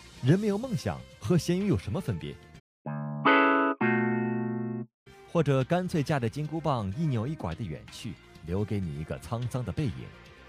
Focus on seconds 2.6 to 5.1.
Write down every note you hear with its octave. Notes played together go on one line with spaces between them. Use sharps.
D2
C#4 E4 G#4 A4 B4 C#5
B2 A3 F4 F#4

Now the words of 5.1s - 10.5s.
或者干脆架着金箍棒一扭一拐的远去，留给你一个沧桑的背影。